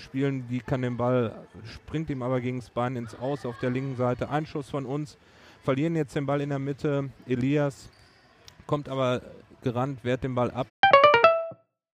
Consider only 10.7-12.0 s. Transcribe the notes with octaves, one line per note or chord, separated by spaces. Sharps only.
G5
C#5
D5
A#4
E5